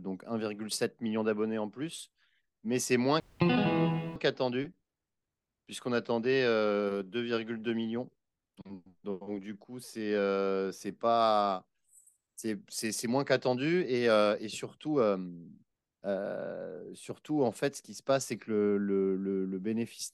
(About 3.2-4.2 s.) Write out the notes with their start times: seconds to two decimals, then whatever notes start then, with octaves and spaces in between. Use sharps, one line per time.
3.41 F3
3.49 B3
3.57 G#3
3.65 E3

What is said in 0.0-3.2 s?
donc 1,7 million d'abonnés en plus, mais c'est moins